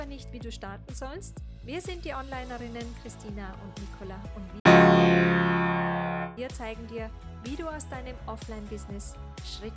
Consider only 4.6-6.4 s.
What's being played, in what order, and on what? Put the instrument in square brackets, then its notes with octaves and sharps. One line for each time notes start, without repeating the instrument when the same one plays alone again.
[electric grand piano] C#2 F3 F#4 D#5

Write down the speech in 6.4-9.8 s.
wir zeigen dir, wie du aus deinem Offline-Business Schritt